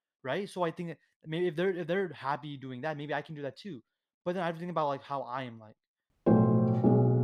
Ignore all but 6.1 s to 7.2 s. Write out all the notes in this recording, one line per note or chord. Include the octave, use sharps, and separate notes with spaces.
B1 A2 F3 C5
B1 B2 G#3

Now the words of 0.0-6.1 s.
right? So I think that maybe if they're if they're happy doing that, maybe I can do that too. But then I have to think about like how I am like,